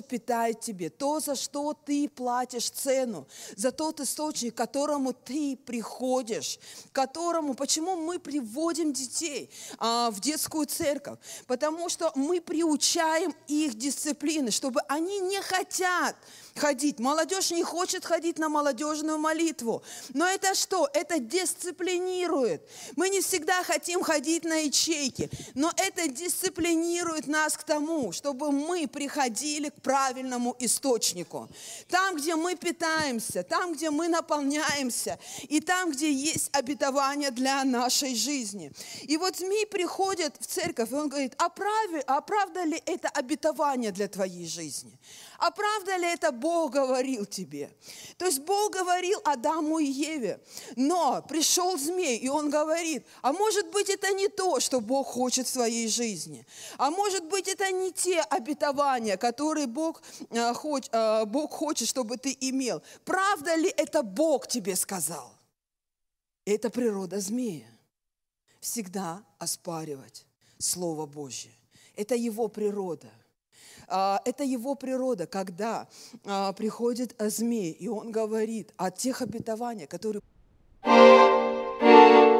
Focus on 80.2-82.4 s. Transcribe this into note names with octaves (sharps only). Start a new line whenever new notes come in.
A#3 D4 G4 C5
A#3 D4 F#4 A4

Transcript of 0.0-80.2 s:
питает тебе, то, за что ты платишь цену, за тот источник, к которому ты приходишь, к которому, почему мы приводим детей а, в детскую церковь? Потому что мы приучаем их дисциплины, чтобы они не хотят ходить. Молодежь не хочет ходить на молодежную молитву. Но это что? Это дисциплинирует. Мы не всегда хотим ходить на ячейки, но это дисциплинирует нас к тому, чтобы мы приходили к правильному источнику. Там, где мы питаемся, там, где мы наполняемся, и там, где есть обетование для нашей жизни. И вот змей приходит в церковь, и он говорит, а, правда, а правда ли это обетование для твоей жизни? А правда ли это Бог говорил тебе? То есть Бог говорил Адаму и Еве, но пришел змей, и он говорит, а может быть это не то, что Бог хочет в своей жизни, а может быть это не те обетования, которые Бог, э, хоч, э, Бог хочет, чтобы ты имел. Правда ли это Бог тебе сказал? Это природа змея. Всегда оспаривать Слово Божье. Это его природа– это его природа, когда а, приходит змей, и он говорит о тех обетованиях, которые